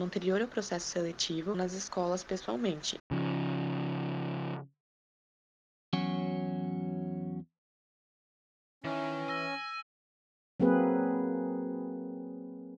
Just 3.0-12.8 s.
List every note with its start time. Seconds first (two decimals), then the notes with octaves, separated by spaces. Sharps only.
3.11 C#3 F3
5.93 E2 F#3 C#4 F#4
8.84 D#3 E3 C#4
9.29 G#5 E6 A#6 G7
10.60 F#3 A#3 C4 G#4 B4